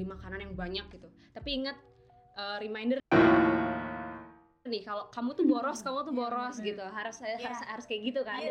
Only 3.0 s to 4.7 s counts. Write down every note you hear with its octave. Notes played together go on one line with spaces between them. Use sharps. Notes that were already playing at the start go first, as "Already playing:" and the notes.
D#2 A2 F3 E4 F#4 G5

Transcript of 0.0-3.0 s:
makanan yang banyak gitu tapi ingat eh, reminder